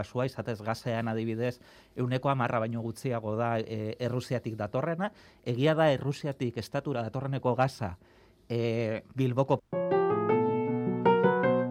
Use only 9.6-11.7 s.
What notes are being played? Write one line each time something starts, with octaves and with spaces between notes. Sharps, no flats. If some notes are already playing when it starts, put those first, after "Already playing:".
F3 C#5
F3 G4
A2 G#4
B2 A4
B2
B2
F#3
F#3 A#4
F#3 B4
B2 C5